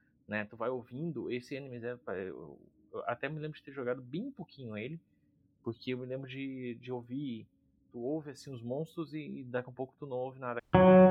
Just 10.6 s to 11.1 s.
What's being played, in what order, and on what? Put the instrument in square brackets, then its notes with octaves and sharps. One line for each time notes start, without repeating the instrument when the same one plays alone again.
[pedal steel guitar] F#3